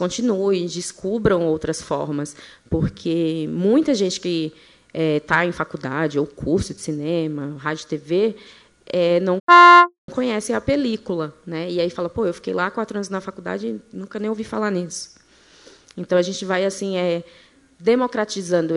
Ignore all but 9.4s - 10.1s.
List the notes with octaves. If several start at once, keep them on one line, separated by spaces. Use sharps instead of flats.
F4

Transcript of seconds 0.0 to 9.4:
continuem, descubram outras formas, porque muita gente que está é, em faculdade ou curso de cinema, rádio, TV, é, não